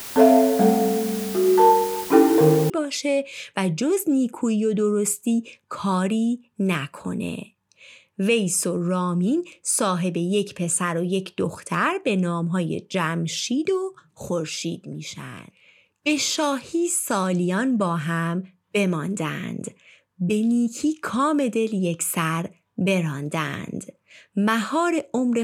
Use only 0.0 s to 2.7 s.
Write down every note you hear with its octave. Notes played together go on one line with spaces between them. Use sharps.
C4 A4 C#5 E5 F5
G3 A3 A4
F#4
A#4 A5
C#4 D#4 E4 G4 A4 G5
D#3 A#4